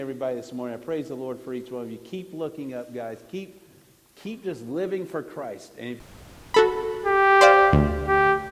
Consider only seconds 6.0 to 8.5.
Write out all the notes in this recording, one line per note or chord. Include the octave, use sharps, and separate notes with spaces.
F#4 A4 B5
G4
C5 D5 F5
D2
G4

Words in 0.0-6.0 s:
everybody this morning. I praise the Lord for each one of you. Keep looking up, guys. Keep, keep just living for Christ. And if